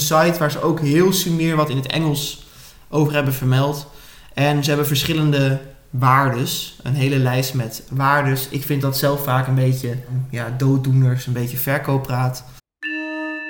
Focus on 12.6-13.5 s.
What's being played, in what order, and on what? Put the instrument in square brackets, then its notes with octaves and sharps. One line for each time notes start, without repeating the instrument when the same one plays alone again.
[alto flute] D#4 [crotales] A6 E7 F7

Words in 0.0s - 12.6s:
site waar ze ook heel sumier wat in het Engels over hebben vermeld. En ze hebben verschillende waardes. Een hele lijst met waardes. Ik vind dat zelf vaak een beetje ja, dooddoeners, een beetje verkooppraat.